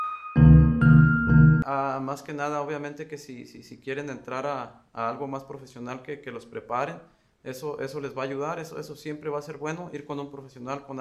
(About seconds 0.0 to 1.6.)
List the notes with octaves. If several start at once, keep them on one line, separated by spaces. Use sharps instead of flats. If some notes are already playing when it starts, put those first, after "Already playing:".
Already playing: D#6
C#2 C3 D#3 A#3
C2 C3 D#3 A#3 F6
C2 C3 D#3 A#3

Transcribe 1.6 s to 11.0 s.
uh, más que nada, obviamente que si, si, si quieren entrar a, a, algo más profesional, que, que los preparen eso, eso les va a ayudar, eso, eso siempre va a ser bueno, ir con un profesional, con